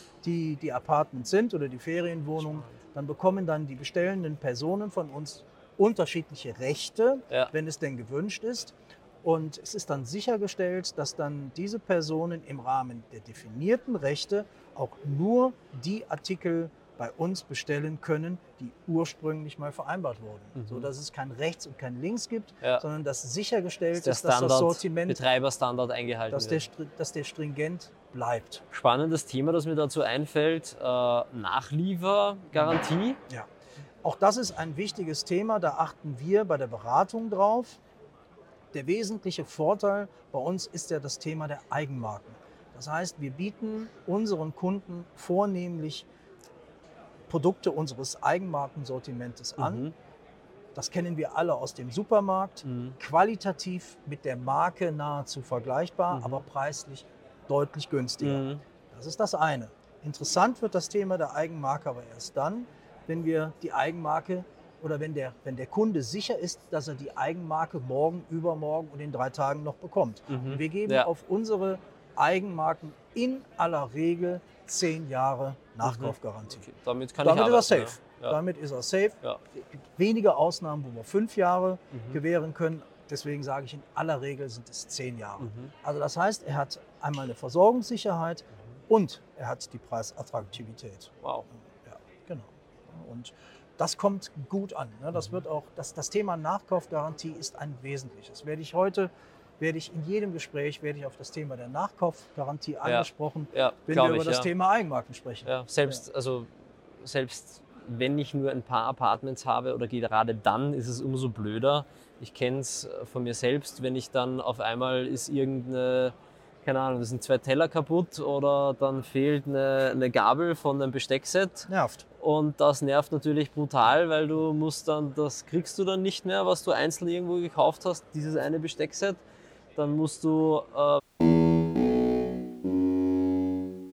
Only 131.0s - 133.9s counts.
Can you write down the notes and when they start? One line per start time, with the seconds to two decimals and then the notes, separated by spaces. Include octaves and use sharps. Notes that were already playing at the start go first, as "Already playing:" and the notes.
131.20 E2
131.75 B1
132.64 F#2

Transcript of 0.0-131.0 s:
die, die Apartments sind oder die Ferienwohnungen, dann bekommen dann die bestellenden Personen von uns unterschiedliche Rechte, Ja. wenn es denn gewünscht ist. Und es ist dann sichergestellt, dass dann diese Personen im Rahmen der definierten Rechte auch nur die Artikel bei uns bestellen können, die ursprünglich mal vereinbart wurden. So dass es kein Rechts und kein Links gibt, Mhm. Ja. sondern dass sichergestellt der ist, dass das Sortiment Betreiberstandard eingehalten dass der, wird. stri- dass der stringent bleibt. Spannendes Thema, das mir dazu einfällt, äh, Nachliefergarantie. Ja. Auch das ist ein wichtiges Thema, da achten wir bei der Beratung drauf. Der wesentliche Vorteil bei uns ist ja das Thema der Eigenmarken. Das heißt, wir bieten unseren Kunden vornehmlich Produkte unseres Eigenmarkensortimentes an. Mhm. Das kennen wir alle aus dem Supermarkt. Mhm. Qualitativ mit der Marke nahezu vergleichbar, Mhm. aber preislich deutlich günstiger. Mhm. Das ist das eine. Interessant wird das Thema der Eigenmarke aber erst dann, wenn wir die Eigenmarke oder wenn der, wenn der Kunde sicher ist, dass er die Eigenmarke morgen, übermorgen und in drei Tagen noch bekommt. Mhm. Wir geben Ja. auf unsere Eigenmarken in aller Regel zehn Jahre Nachkaufgarantie. Okay, damit kann Damit ich ist er safe. Ja. Damit ist er safe. Ja. Es gibt wenige Ausnahmen, wo wir fünf Jahre Mhm. gewähren können. Deswegen sage ich, in aller Regel sind es zehn Jahre. Mhm. Also das heißt, er hat einmal eine Versorgungssicherheit und er hat die Preisattraktivität. Wow. Ja, genau. Und das kommt gut an. Ne? Mhm. Das wird auch, das, das Thema Nachkaufgarantie ist ein wesentliches. Werde ich heute, werde ich in jedem Gespräch, werde ich auf das Thema der Nachkaufgarantie angesprochen, Ja, wenn wir über ich. das. Thema Eigenmarken sprechen. Ja, selbst, also selbst wenn ich nur ein paar Apartments habe oder gerade dann ist es umso blöder. Ich kenne es von mir selbst, wenn ich dann auf einmal ist irgendeine, keine Ahnung, es sind zwei Teller kaputt oder dann fehlt eine, eine Gabel von einem Besteckset Nervt. und das nervt natürlich brutal, weil du musst dann, das kriegst du dann nicht mehr, was du einzeln irgendwo gekauft hast, dieses eine Besteckset. Dann musst du, äh,